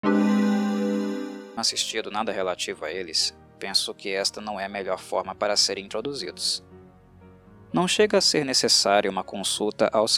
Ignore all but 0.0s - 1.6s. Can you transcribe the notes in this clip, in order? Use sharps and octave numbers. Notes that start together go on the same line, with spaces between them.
G#3 C4 D4 G4 B4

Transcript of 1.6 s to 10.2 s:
assistido nada relativo a eles, penso que esta não é a melhor forma para serem introduzidos. Não chega a ser necessária uma consulta aos